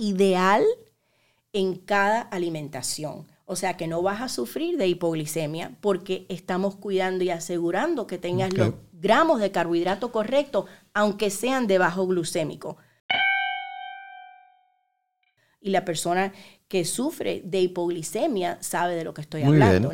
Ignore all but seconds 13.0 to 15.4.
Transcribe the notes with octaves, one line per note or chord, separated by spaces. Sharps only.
F#5 G5